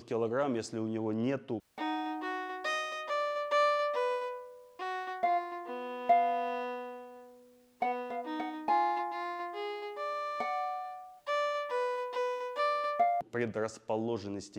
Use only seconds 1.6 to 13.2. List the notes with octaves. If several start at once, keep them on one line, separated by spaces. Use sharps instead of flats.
D#4 F#5
F#4
D#5
D5
D5
B4
F#4
F4 F5
B3
F5
B3 F#5
F5
D#4
F#5
F4 G#5
F4
G#4
D5
F#5
D5
B4
B4
D5
F5